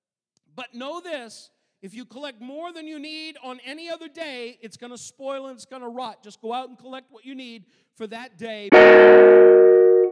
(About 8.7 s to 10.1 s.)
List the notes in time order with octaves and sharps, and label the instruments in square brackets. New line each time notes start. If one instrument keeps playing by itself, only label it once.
[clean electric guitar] F#4 A#4 D#5 F#5